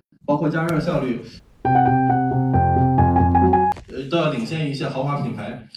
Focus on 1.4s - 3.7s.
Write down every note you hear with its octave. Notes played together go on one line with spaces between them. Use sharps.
C3 G5
F#5
C3 G5
C3 F#5
C3
F2 G5
C3
F2 G#5
F2 G#5
G#5
F#3
G#5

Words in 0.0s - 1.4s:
包括加热效率，